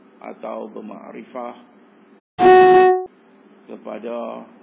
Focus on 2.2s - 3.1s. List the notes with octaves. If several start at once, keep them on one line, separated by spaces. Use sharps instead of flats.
F#4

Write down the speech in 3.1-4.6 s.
kepada